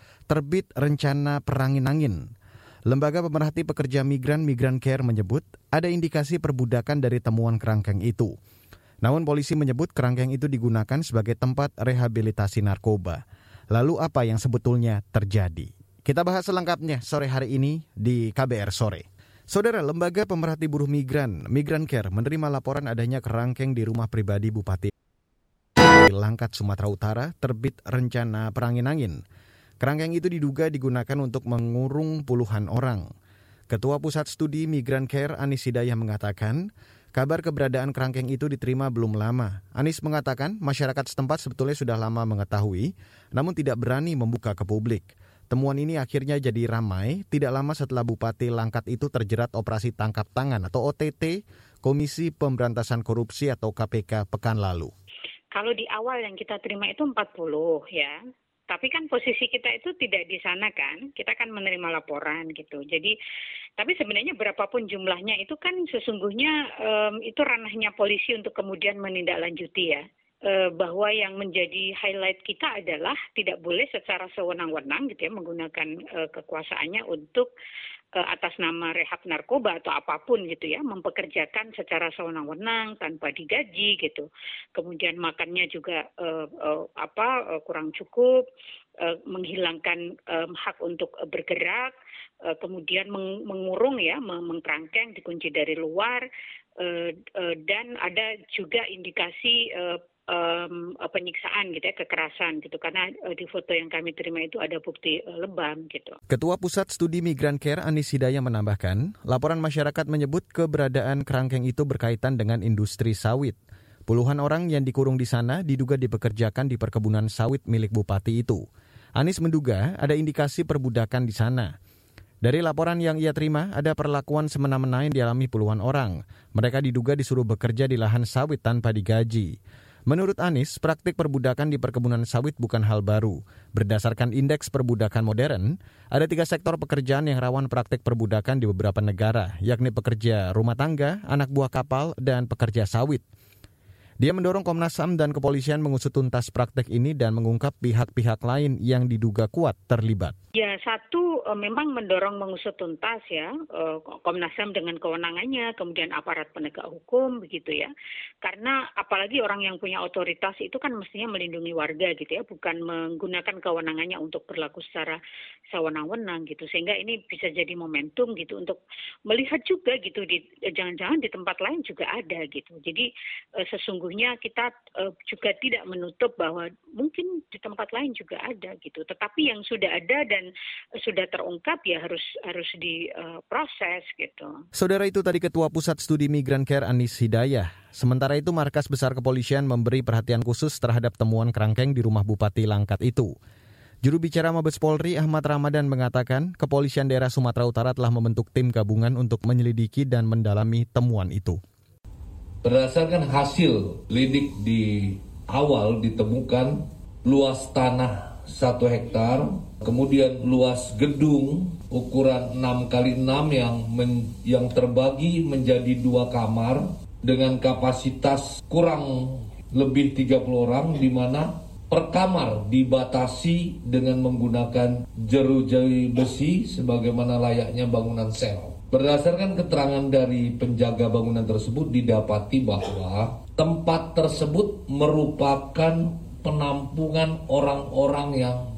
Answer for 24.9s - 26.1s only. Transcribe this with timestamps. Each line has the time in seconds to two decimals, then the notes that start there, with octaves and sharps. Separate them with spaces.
25.77 F2 D3 E3 G#3 B5